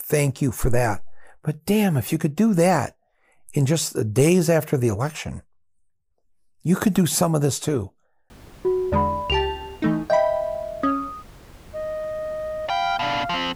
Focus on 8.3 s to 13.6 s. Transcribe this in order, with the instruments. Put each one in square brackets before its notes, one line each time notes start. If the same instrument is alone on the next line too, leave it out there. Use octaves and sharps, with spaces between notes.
[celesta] F#4
[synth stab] E2 D3 G#3 [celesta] D5 B5
[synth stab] C#2 G4 A5 [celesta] F7
[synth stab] E3 A3 D#4
[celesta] D#5 E5 [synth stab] G5 B5
[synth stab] C#4 [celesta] D#6
[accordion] D#5
[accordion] F5 B5 F6 [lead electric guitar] G5
[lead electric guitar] B2 D4 [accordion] F5
[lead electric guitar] F3 C4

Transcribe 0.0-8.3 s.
Thank you for that. But damn, if you could do that in just the days after the election, you could do some of this too.